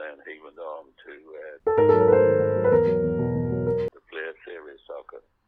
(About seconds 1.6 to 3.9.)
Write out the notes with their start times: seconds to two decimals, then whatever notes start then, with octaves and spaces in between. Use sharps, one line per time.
1.67 A4
1.77 G#2 A#4
1.89 F#3 A4
2.01 A#4
2.08 A3 B4 C5
2.24 D#3
2.39 G#2
2.56 F#3
2.64 B4
2.72 E2 A#4
2.87 F#3
3.03 E2
3.18 B2
3.35 E2
3.51 F#3
3.67 A#4